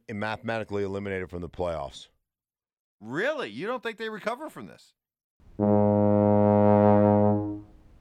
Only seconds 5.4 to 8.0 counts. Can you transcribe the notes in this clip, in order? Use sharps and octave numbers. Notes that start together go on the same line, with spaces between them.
G#2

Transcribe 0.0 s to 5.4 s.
mathematically eliminated from the playoffs. Really, you don't think they recover from this